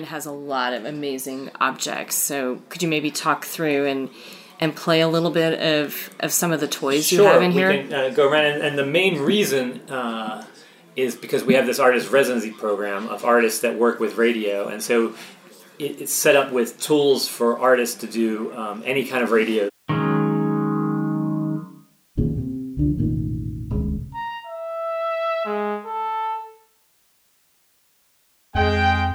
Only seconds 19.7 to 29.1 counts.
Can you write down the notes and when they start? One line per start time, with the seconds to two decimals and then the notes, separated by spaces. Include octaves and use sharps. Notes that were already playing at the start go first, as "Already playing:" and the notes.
19.89 D#3 F#3 G#3 C#4
22.17 A#1 D#2 A#2 C#3
22.37 C3
22.77 C#2 D3 F3
22.97 E1 A1 A#2 D#3
23.71 D#1 C#2 C#3 C#4
24.14 A#5
24.47 E5
25.46 G#3
25.85 A4
28.55 F2 G#3 G5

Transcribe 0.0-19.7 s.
has a lot of amazing objects. So could you maybe talk through and and play a little bit of, of some of the toys you have in here? we can uh, go around, and, and the main reason uh, is because we have this artist residency program of artists that work with radio, and so it, it's set up with tools for artists to do um, any kind of radio